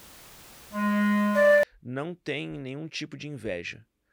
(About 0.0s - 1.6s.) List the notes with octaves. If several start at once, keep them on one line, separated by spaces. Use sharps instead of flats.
G#3
D5